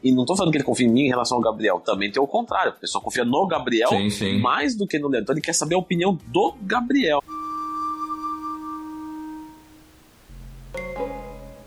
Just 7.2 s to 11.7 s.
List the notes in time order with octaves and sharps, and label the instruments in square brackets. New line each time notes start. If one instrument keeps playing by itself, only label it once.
[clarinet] D#4 [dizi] D6
[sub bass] F1
[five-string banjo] F#3 [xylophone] C5 C7
[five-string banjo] G#3 C#4 B4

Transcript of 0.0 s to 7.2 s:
E não tô falando que ele confia em mim em relação ao Gabriel. Também tem o contrário. A pessoa confia no Gabriel Sim, sim. mais do que no Leandro. Então ele quer saber a opinião do Gabriel.